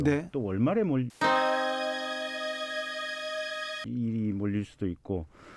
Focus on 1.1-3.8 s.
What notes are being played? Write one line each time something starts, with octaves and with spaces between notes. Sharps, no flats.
C4 D#4 D#5 G#6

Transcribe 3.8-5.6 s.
일이 몰릴 수도 있고